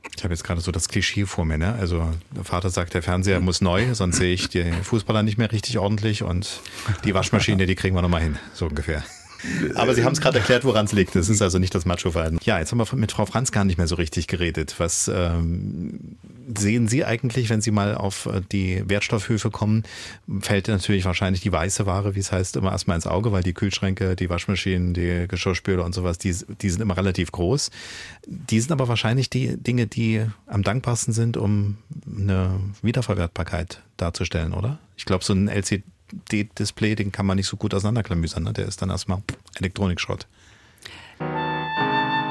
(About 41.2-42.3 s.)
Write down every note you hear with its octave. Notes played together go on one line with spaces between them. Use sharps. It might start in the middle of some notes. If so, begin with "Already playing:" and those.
Already playing: D#2 D#3 F#3 B3
A5
C#2 C3 D#3 G#3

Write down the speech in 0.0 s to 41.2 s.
Ich habe jetzt gerade so das Klischee vor mir, ne? Also der Vater sagt, der Fernseher muss neu, sonst sehe ich die Fußballer nicht mehr richtig ordentlich und die Waschmaschine, die kriegen wir nochmal hin, so ungefähr. Aber Sie haben es gerade erklärt, woran es liegt. Es ist also nicht das Macho-Verhalten. Ja, jetzt haben wir mit Frau Franz gar nicht mehr so richtig geredet. Was ähm, sehen Sie eigentlich, wenn Sie mal auf äh, die Wertstoffhöfe kommen? Fällt natürlich wahrscheinlich die weiße Ware, wie es heißt, immer erstmal ins Auge, weil die Kühlschränke, die Waschmaschinen, die Geschirrspüler und sowas, die, die sind immer relativ groß. Die sind aber wahrscheinlich die Dinge, die am dankbarsten sind, um eine Wiederverwertbarkeit darzustellen, oder? Ich glaube, so ein LCD display den kann man nicht so gut auseinanderklamüsern. Ne? Der ist dann erstmal Elektronikschrott.